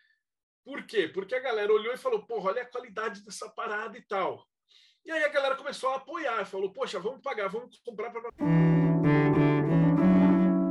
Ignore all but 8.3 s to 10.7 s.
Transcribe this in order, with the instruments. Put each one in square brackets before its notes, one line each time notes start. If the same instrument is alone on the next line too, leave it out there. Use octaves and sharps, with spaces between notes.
[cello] E3 [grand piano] D4
[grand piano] F#4
C#4
E4
F#4
[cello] D3 [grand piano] E4
[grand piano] G4
F#4
[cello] D3 [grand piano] E4
[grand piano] E4
D4
[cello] E3 [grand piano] C#4
[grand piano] D4
[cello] F#3 [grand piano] E4
[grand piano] C#4
D4
E4
C#4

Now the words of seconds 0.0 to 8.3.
Por quê? Porque a galera olhou e falou, porra, olha a qualidade dessa parada e tal. E aí a galera começou a apoiar, falou, poxa, vamos pagar, vamos comprar, blá, blá,